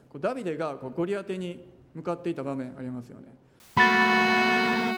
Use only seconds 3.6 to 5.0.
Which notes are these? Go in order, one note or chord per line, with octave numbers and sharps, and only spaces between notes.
A3 A#3 F#4 B5 A6